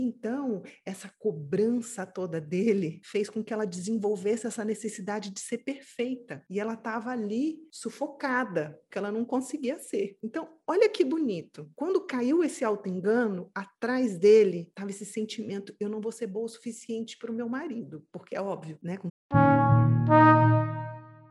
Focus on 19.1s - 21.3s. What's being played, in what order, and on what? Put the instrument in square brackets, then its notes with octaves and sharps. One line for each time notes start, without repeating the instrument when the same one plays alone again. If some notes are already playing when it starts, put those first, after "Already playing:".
[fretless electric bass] A#2 D#3 [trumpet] C#4
[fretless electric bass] A#2 D#3
[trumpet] D#4